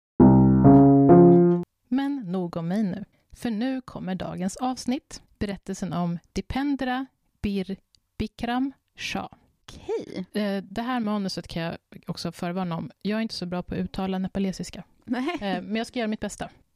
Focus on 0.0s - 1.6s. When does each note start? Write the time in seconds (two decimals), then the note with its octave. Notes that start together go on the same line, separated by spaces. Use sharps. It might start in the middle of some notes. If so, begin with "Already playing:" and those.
0.20 C2
0.64 C#3
1.09 F3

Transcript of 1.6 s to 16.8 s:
Men nog om mig nu. För nu kommer dagens avsnitt. Berättelsen om Dipendra Bir Bikram Shah. Okej. Eh, det här manuset kan jag också förvarna om. Jag är inte så bra på att uttala nepalesiska. Nej. Eh, men jag ska göra mitt bästa.